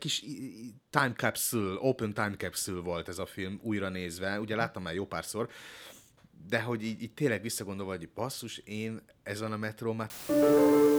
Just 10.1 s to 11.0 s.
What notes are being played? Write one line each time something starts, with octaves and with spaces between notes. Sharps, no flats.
D4
A4
C5
A4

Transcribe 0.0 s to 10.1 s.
kis time capsule, open time capsule volt ez a film újra nézve. Ugye láttam már jó párszor, de hogy így, így tényleg visszagondolva, hogy basszus, én ezen a metrón már